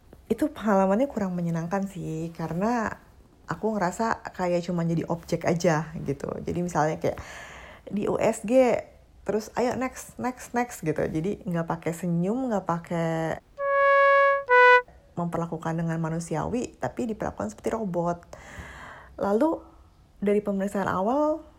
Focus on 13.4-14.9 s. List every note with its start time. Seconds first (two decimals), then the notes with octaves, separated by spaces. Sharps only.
13.60 C#5
14.50 B4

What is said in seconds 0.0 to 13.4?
Itu pengalamannya kurang menyenangkan sih karena aku ngerasa kayak cuma jadi objek aja gitu. Jadi misalnya kayak di USG terus ayo next next next gitu. Jadi nggak pakai senyum nggak pakai